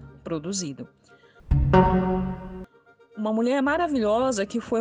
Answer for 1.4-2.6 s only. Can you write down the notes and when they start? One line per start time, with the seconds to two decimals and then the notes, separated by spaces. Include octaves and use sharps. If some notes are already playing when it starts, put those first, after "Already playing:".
1.51 D3
1.62 E3
1.73 F#3
1.85 F#3